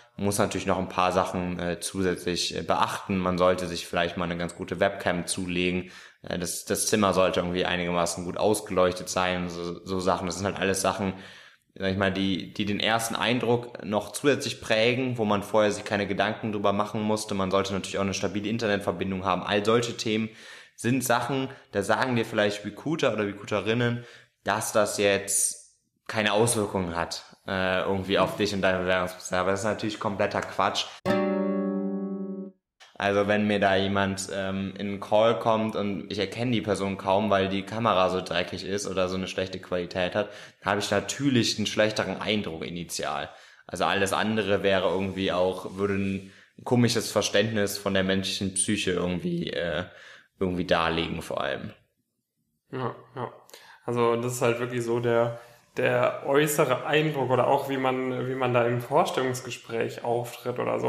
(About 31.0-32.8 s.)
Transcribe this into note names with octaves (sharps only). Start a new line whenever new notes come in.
F#3 G3 D4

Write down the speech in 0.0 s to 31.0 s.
Man muss natürlich noch ein paar Sachen äh, zusätzlich äh, beachten. Man sollte sich vielleicht mal eine ganz gute Webcam zulegen. Äh, das, das Zimmer sollte irgendwie einigermaßen gut ausgeleuchtet sein. So, so Sachen. Das sind halt alles Sachen, sag ich mal, die, die den ersten Eindruck noch zusätzlich prägen, wo man vorher sich keine Gedanken drüber machen musste. Man sollte natürlich auch eine stabile Internetverbindung haben. All solche Themen sind Sachen, da sagen dir vielleicht Recruiter oder Recruiterinnen, dass das jetzt keine Auswirkungen hat äh, irgendwie auf dich und deine Bewerbungsprozess. Aber das ist natürlich kompletter Quatsch.